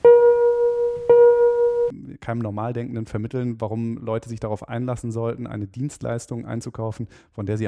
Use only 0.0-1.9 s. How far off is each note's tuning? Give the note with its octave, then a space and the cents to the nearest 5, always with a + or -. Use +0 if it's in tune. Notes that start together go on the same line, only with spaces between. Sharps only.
A#4 +40
A#4 +40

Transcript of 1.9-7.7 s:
keinem Normaldenkenden vermitteln, warum Leute sich darauf einlassen sollten, eine Dienstleistung einzukaufen, von der sie